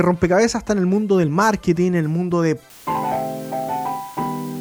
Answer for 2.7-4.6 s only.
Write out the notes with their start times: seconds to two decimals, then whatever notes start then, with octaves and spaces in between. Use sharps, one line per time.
2.87 C3 D#3 A3 C4 A5 C6
2.95 G5 B5
3.03 F#5 A5
3.11 E5 G5
3.52 E5 G5
3.69 F#5 A5
3.85 G5 B5
4.17 D#3 G3 B3 D#4 G5 B5